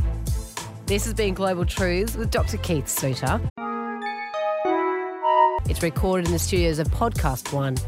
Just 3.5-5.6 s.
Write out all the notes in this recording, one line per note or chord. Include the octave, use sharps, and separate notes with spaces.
A#3 G#4
G#5 A6 C#7
D#5
E4 F#4
D#5 A#5 B5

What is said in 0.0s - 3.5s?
This has been Global Truths with Dr. Keith Suter.